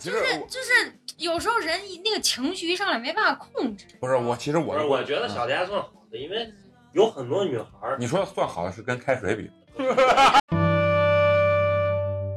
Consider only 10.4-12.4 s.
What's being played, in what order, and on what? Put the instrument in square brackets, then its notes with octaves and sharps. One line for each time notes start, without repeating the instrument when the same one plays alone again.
[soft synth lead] G2 [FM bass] E3 [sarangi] D4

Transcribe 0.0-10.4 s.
其实就是就是有时候人一那个情绪一上来没办法控制。不是我，其实我是，我觉得小迪还算好的，因为有很多女孩儿，你说算好的是跟开水比，